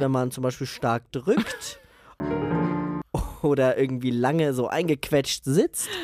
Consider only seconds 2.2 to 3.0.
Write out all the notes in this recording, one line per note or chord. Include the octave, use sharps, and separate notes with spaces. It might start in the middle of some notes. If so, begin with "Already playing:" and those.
Already playing: D2 D3 F#3
A#4
G#4
D#2 D3 F3 A#4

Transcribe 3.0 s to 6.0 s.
oder irgendwie lange so eingequetscht sitzt.